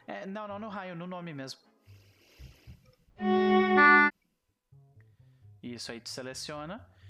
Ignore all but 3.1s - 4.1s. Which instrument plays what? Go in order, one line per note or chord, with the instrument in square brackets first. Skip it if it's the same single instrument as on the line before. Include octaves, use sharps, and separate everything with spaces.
[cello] G#3 F#4
[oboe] D4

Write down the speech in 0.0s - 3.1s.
É, não, não no raio, no nome mesmo.